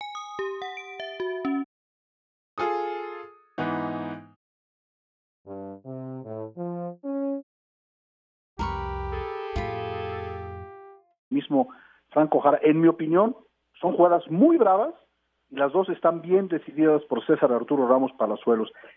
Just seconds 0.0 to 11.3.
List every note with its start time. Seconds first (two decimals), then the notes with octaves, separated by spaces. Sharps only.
0.01 G#5
0.15 D#6
0.39 G4
0.62 F#5
0.77 D7
1.00 E5
1.20 F#4
1.45 C#4
2.58 F4 G#4 A4 D#6
3.58 G#2 E3 B3 D#4
5.46 G2
5.85 C3
6.24 A2
6.56 F3
7.04 C#4
8.59 C2 F2 G4 A#4 B4 C#6
9.13 G#4 A4
9.56 F2 A2 F4 B5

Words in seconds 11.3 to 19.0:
mismo Franco Jara. En mi opinión, son jugadas muy bravas y las dos están bien decididas por César Arturo Ramos Palazuelos.